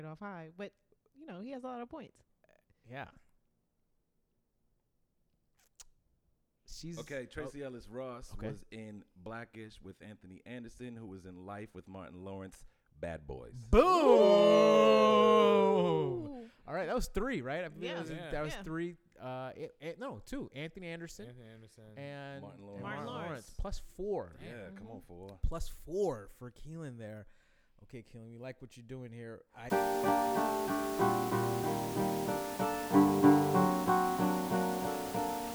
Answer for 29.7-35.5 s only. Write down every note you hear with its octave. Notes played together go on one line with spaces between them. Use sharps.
A#3 D4 G4 D5
A#3 D4 G4 D5
A3 D4 G4
A3 D4 G4
A#2 G3 C4 F#4
A#2 G3 C4 F#4
D#3 G3 A#3
D#3 G3 A#3
A#3 D4 A4 D5
A#3 D4 A4 D5
G2 D3 G3 A#3
G2 D3 G3 A#3
F#3 C4 F#4
F#3 C4 F#4
F#3 A#3 D4 F#4
F#3 A#3 D4 F#4
A#3 D4 A4
A#3 D4 A4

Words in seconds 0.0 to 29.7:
off high, but you know he has a lot of points. Yeah. She's Okay, Tracee Ellis Ross okay. was in Blackish with Anthony Anderson, who was in Life with Martin Lawrence. Bad Boys. Boom! Ooh. All right, that was three, right? I believe Yeah. that was, Yeah. that was Yeah. three. Uh, it, it- no, two. Anthony Anderson Anthony Anderson. and Martin Lawrence. Martin Lawrence. plus four. Yeah, come on, four. Plus four for Keelan there. Okay, Keelan, we like what you're doing here. I